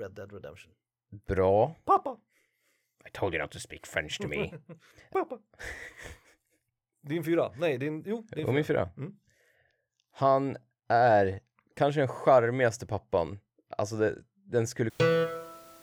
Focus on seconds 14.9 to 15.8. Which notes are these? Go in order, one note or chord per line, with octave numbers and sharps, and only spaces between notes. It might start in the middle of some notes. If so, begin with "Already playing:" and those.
E3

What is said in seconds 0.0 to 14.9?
Red Dead Redemption. Bra. Pappa, I told you not to speak French to me. pappa. Din fyra, nej din, jo, din Och min fyra. fyra. Mm. Han är kanske den charmigaste pappan. Alltså det, den skulle